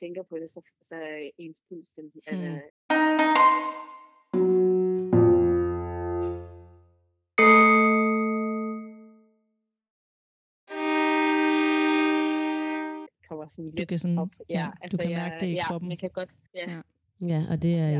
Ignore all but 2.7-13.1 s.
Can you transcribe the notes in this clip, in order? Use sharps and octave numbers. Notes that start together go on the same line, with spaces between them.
D#4
D#4
C6
F#3
F2
A3 A4 D#6 C7 C#7
D#4 G4